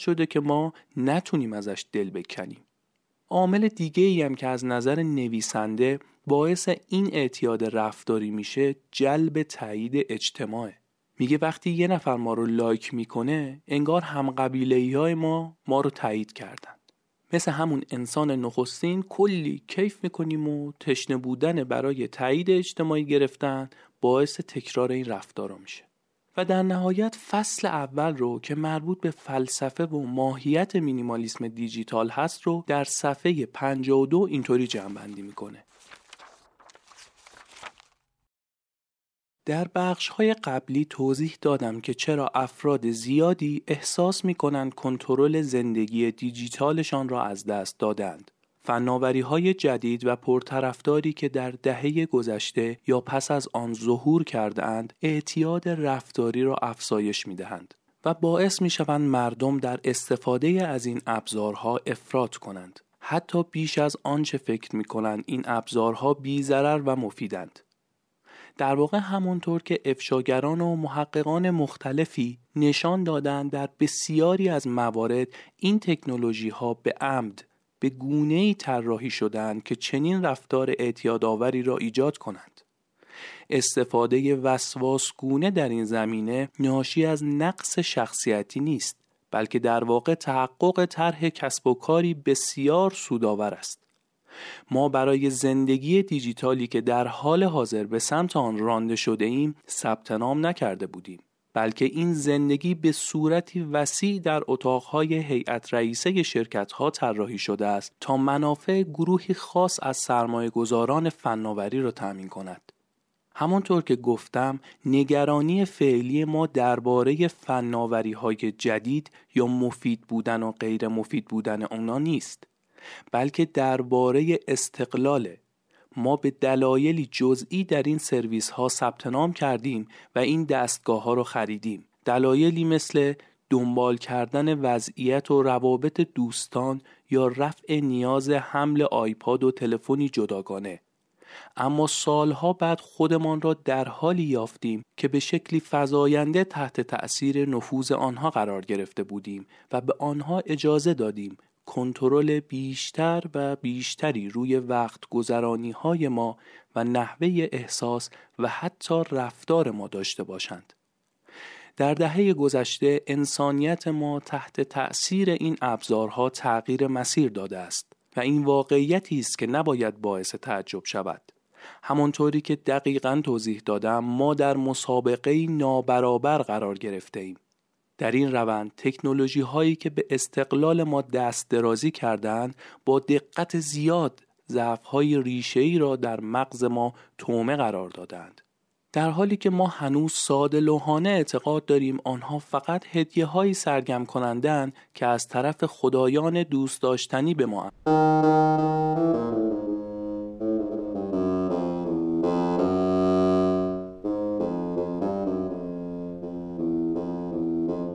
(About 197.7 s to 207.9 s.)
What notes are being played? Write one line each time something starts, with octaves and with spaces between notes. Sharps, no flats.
D#3
D#3
D#3
E3
A#2
A2
G#2
G#2
A2
G#2
A2
G#2
G2
F#2
F2
E2
F2
F#2
G#2
F2
F2
G2
F#2
F2
F2
E2
F2
E2
F2